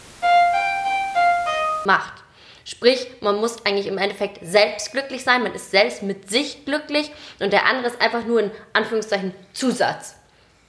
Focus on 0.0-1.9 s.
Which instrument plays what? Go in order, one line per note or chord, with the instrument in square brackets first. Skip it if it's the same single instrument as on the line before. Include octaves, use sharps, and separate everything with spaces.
[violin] F5
G5
G5
F5
D#5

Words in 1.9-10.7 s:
macht. Sprich, man muss eigentlich im Endeffekt selbst glücklich sein, man ist selbst mit sich glücklich und der andere ist einfach nur in Anführungszeichen Zusatz.